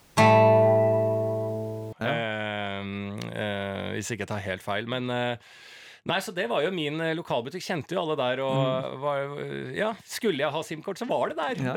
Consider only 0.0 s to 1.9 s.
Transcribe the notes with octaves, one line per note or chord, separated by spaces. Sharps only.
A2 G3 A3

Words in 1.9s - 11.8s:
Eh, eh, hvis ikke jeg tar helt feil. Men eh, Nei, så det var jo min eh, lokalbutikk. Kjente jo alle der. Og var, ja, skulle jeg ha SIM-kort, så var det der. Ja, Ja.